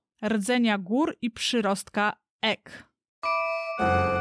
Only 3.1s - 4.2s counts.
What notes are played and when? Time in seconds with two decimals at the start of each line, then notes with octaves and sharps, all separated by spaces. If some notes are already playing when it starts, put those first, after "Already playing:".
3.23 E5 B5 D6 D7
3.79 F#1 F2 G#3 C5 F#5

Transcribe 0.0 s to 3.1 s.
rdzenia gór i przyrostka ek.